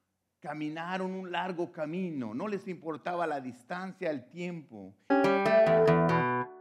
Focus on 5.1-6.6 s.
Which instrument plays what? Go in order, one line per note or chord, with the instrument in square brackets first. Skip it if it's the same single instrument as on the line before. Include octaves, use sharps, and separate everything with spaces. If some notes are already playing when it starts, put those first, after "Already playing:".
Already playing: [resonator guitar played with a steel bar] C#4 [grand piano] G4
[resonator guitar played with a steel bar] G3
A3
E2
E2
B2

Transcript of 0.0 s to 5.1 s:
Caminaron un largo camino. No les importaba la distancia, el tiempo.